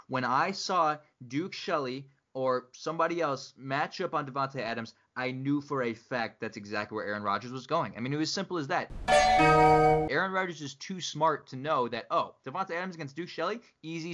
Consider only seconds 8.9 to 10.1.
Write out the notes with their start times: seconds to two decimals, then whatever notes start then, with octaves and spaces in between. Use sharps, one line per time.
9.08 A3 D5 F#5
9.39 D#3 D#4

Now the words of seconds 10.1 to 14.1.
Aaron Rodgers is too smart to know that, oh, Davante Adams against Duke Shelley, easy